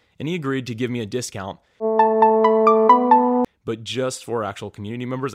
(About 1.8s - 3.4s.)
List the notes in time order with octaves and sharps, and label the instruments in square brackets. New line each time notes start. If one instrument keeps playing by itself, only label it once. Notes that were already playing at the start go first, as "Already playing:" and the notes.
Already playing: [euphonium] A3
[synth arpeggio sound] A5
A5
B5
D6
[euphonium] B3 [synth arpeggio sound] B5
[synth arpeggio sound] A5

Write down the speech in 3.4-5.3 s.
but just for actual community members.